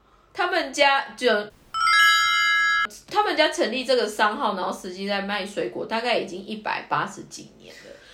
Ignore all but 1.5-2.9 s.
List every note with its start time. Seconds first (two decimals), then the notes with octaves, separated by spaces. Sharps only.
1.74 E6
1.81 F6
1.87 C7
1.93 G#6
1.99 F#7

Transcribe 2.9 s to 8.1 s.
他们家成立这个商号，然后实际在卖水果，大概已经一百八十几年了。